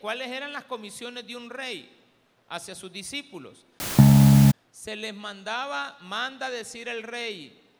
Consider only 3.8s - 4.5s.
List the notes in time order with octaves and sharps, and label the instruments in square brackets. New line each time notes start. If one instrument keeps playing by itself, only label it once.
[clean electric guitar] C#2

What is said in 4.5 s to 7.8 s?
Se les mandaba, manda decir el rey,